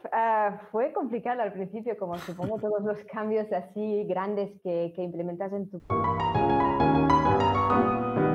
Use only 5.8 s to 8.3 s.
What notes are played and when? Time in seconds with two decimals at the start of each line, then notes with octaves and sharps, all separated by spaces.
5.90 G2 E3 A#3 C#6
6.04 B5
6.20 A#5
6.35 C#2 C#3 G#3 C#4 G#5
6.50 G#5
6.60 B5
6.65 A#5
6.80 D#2 D#3 A#3 C#4 G#5
6.95 G#5
7.10 B5
7.25 G2 G3 B3 G#5
7.40 A#5
7.55 C#6
7.70 A#2 G3 B3 D#6
8.16 D#3 G3 B3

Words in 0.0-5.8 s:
ah, fue complicado al principio, como supongo todos los cambios así grandes que, que implementas en tu